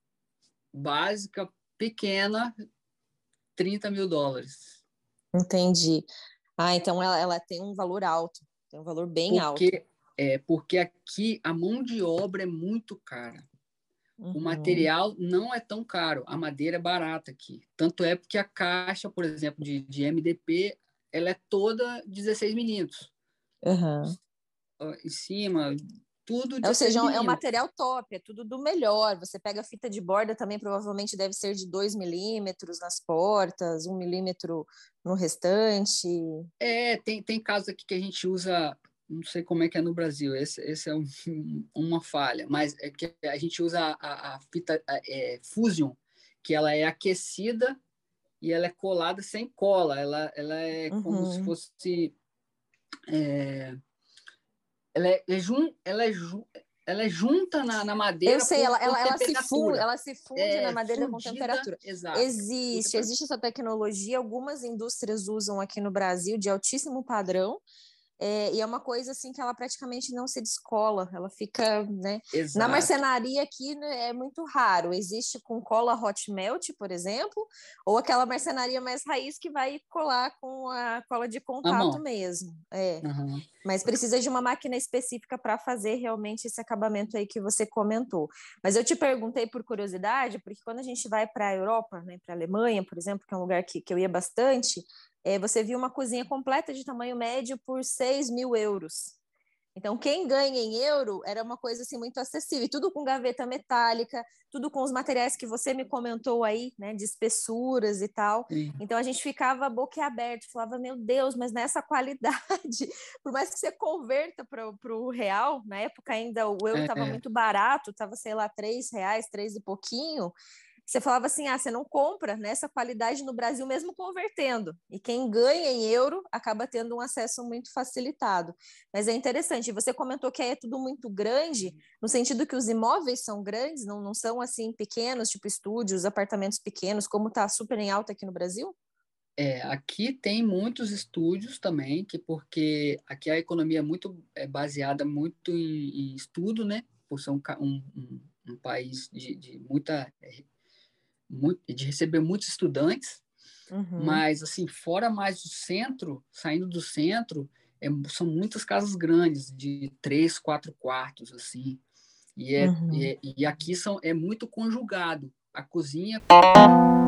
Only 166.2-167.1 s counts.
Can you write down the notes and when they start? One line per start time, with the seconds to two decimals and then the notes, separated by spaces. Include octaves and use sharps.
166.30 F3
166.42 F#3
166.55 F3 G#3 B3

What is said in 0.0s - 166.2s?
básica, pequena, 30 mil dólares. Entendi. Ah, então ela, ela tem um valor alto, tem um valor bem porque, alto. É, porque aqui a mão de obra é muito cara. Uhum. O material não é tão caro, a madeira é barata aqui. Tanto é porque a caixa, por exemplo, de, de MDP, ela é toda 16 milímetros. Uhum. Em cima, tudo Ou seja, é um material top, é tudo do melhor. Você pega fita de borda também, provavelmente deve ser de 2 milímetros nas portas, 1 um milímetro no restante. É, tem, tem casos aqui que a gente usa, não sei como é que é no Brasil, esse, esse é um, uma falha, mas é que a gente usa a, a fita a, é, Fusion, que ela é aquecida e ela é colada sem cola, ela, ela é uhum. como se fosse. É, ela é, é, jun, ela é, jun, ela é junta na, na madeira. Eu sei, ela, ela, ela, se funde, ela se funde é, na madeira fundida, com temperatura. Exato. Existe, existe essa tecnologia. Algumas indústrias usam aqui no Brasil de altíssimo padrão. É, e é uma coisa assim que ela praticamente não se descola, ela fica, né? Exato. Na marcenaria aqui né, é muito raro. Existe com cola hot melt, por exemplo, ou aquela marcenaria mais raiz que vai colar com a cola de contato mesmo. É. Uhum. Mas precisa de uma máquina específica para fazer realmente esse acabamento aí que você comentou. Mas eu te perguntei por curiosidade, porque quando a gente vai para a Europa, né, para a Alemanha, por exemplo, que é um lugar que, que eu ia bastante, é, você viu uma cozinha completa de tamanho médio por 6 mil euros. Então, quem ganha em euro era uma coisa assim muito acessível, tudo com gaveta metálica, tudo com os materiais que você me comentou aí, né, de espessuras e tal. Sim. Então a gente ficava boquiaberto, falava, meu Deus, mas nessa qualidade, por mais que você converta para o real, na época ainda o euro estava é, é. muito barato, estava, sei lá, três reais, três e pouquinho você falava assim: ah, você não compra nessa qualidade no Brasil, mesmo convertendo. E quem ganha em euro acaba tendo um acesso muito facilitado. Mas é interessante, você comentou que é tudo muito grande, no sentido que os imóveis são grandes, não, não são assim pequenos, tipo estúdios, apartamentos pequenos, como está super em alta aqui no Brasil? É, aqui tem muitos estúdios também, que porque aqui a economia é muito é baseada muito em, em estudo, né? Por ser um, um, um país de, de muita muito, de receber muitos estudantes, uhum. mas assim fora mais do centro, saindo do centro, é, são muitas casas grandes de três, quatro quartos assim, e, é, uhum. e, é, e, aqui são é muito conjugado a cozinha